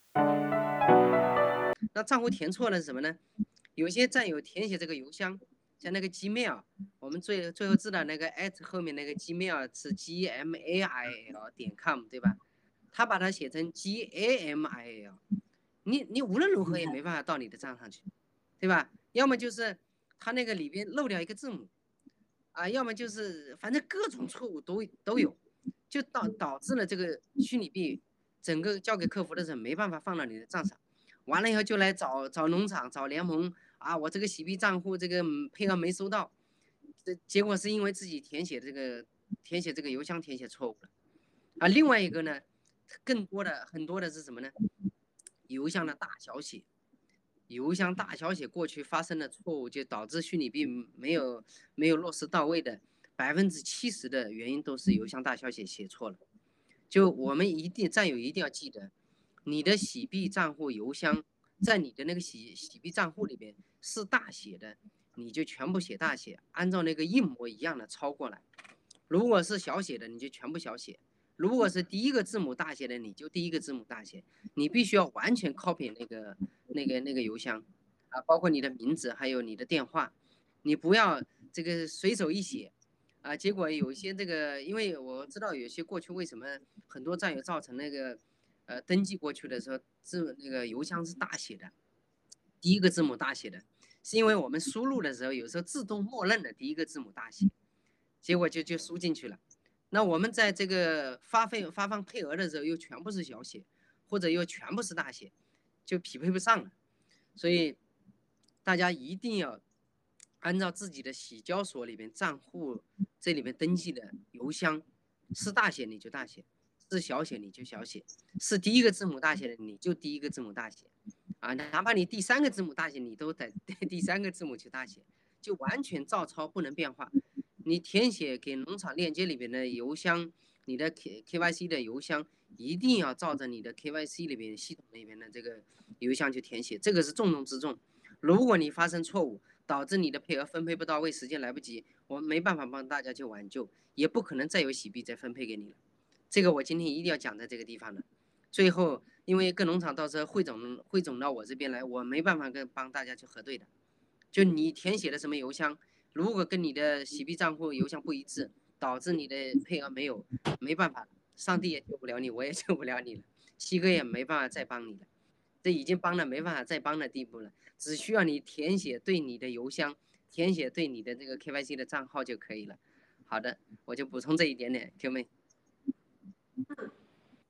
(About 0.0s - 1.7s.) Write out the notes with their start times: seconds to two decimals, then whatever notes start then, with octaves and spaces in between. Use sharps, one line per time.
0.15 D3 G#3 D4 F#5
0.52 E5
0.81 G#5
0.88 B2 F#3 B3 D4 F#5
1.13 E5
1.37 D5